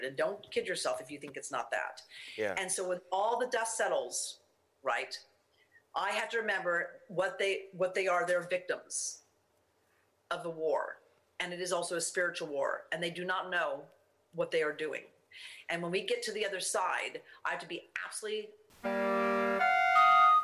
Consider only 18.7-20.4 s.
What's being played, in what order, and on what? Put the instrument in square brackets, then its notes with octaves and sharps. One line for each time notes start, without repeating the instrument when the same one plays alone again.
[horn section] G3 A#3
F5 F#5
[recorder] D#6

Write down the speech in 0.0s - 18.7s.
And don't kid yourself if you think it's not that. Yeah. And so when all the dust settles, right, I have to remember what they what they are. They're victims of the war, and it is also a spiritual war, and they do not know what they are doing. And when we get to the other side, I have to be absolutely